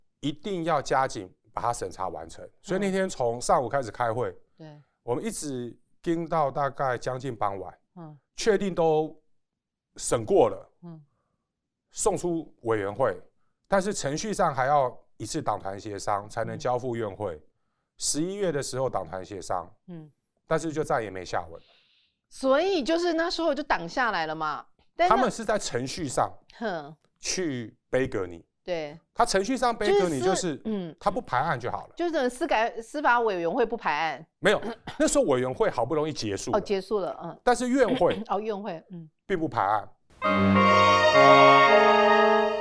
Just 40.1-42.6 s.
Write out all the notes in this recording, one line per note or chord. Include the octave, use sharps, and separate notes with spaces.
G2 C#4 C5 D#5
F4 A#4 C5 D#5 A#5 C#6
C#3 C5 F5 C#6
A3 G#4